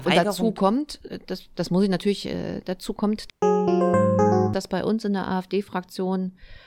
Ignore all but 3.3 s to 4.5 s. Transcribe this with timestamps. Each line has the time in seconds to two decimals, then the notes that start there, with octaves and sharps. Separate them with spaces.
3.42 F#3 G#4
3.68 F#3 F4
3.81 C5
3.93 G#2 C5
4.19 G#2 G#4
4.32 F#4